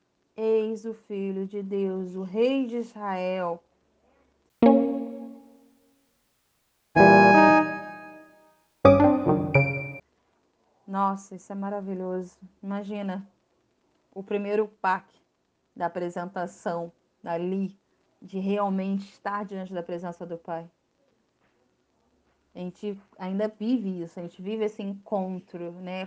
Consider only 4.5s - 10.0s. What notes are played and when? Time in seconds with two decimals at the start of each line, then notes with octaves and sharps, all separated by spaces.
4.62 A#3 C#4
6.96 A#2 E3 G3 G#5
7.34 D#4
8.84 G#1 G2 C#4 D6 D#6
9.00 C4 D4
9.26 C#2 F#2 D#3
9.54 C#3 D7